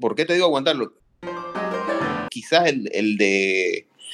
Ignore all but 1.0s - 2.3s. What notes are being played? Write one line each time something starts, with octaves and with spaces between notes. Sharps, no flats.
F3 C5
D6
F#3 G#3 G4 D#5
A#4 C5
E4 G4 C#5 D5
F2 D3 A3 B3